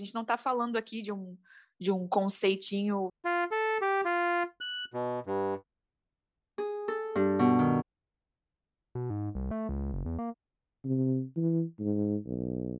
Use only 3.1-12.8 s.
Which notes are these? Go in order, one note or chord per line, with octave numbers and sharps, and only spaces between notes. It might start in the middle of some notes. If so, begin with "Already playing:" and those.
F4
A4
G4
F4
F#6
B2
G2
G#4
A4
G2
B2
D#3
B2
G#2
C2
A3
C#2
F#1
E2
A#3
C3
E3
G#2
B1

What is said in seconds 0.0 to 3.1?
gente não está falando aqui de um, de um conceitinho